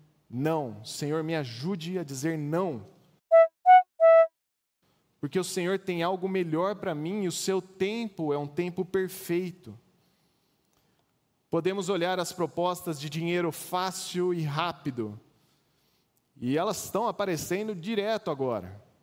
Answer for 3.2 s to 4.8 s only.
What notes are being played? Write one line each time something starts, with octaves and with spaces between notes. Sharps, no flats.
E5
F#5
E5